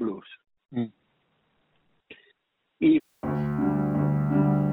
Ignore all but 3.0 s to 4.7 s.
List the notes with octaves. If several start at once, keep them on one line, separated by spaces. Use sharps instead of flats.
D2
D3 G3
D2
D3 G3